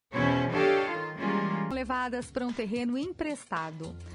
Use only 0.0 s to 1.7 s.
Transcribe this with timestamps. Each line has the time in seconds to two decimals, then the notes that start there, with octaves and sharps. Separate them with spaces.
0.13 E2 B2 C#4 E4 C5 C#5
0.50 D4 G4 A4 C#5 D#5 F5
0.88 D#3 F4
1.18 E3 G3 G#3 A#3 C#4 F4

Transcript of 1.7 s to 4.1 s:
levadas para um terreno emprestado.